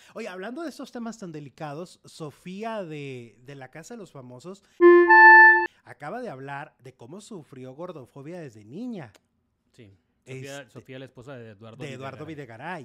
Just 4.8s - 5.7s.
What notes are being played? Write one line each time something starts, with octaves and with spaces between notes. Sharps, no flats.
F4
A5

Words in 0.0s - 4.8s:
Oye, hablando de estos temas tan delicados, Sofía de, de la Casa de los Famosos